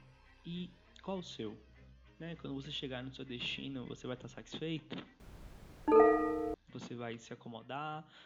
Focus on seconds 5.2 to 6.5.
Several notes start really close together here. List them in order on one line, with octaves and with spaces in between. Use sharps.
D#4 A4 A#4 F5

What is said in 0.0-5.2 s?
E qual o seu? Né? Quando você chegar no seu destino, você vai estar satisfeito?